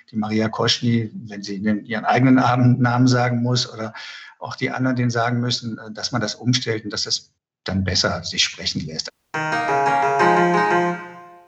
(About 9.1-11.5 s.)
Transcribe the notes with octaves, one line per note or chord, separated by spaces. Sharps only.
D#3
A#3 D#4
C#3
A#3 C#4
C#3
F3 G#3 D#4
F3
G#3 D#4
F3